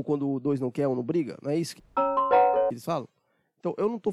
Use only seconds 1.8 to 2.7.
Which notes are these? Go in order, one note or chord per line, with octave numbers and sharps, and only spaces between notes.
C#4 C#5 A#5 E6
C6
B4 C#5 D#5 F#5 A#5
A4 C#5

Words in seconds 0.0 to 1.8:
quando dois não quer, um não briga, não é isso que